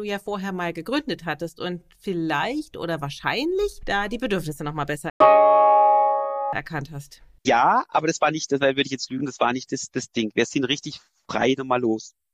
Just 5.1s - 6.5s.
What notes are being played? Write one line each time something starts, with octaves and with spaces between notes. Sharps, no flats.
G#4 C#5 D#5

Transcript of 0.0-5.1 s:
ja vorher mal gegründet hattest und vielleicht oder wahrscheinlich da die Bedürfnisse noch mal besser